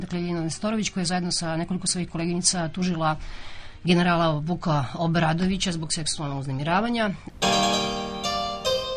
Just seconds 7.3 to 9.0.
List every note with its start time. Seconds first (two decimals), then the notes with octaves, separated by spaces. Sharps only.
7.42 D#3 G3 A#3 F5 G#5
7.53 D#5 G5
7.63 F5 G#5
7.73 D#5 G5
8.24 D5 F5
8.65 C5 D#5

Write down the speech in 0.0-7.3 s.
Dakle, Ljena Nestorović koja je zajedno sa nekoliko svojih koleginica tužila generala Vuka Obradovića zbog seksualnog uznemiravanja.